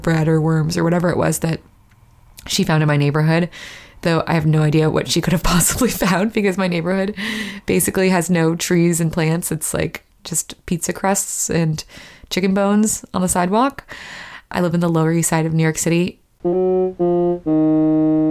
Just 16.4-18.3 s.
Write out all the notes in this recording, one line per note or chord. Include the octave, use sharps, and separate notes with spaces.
F3
F#3
F3
D#3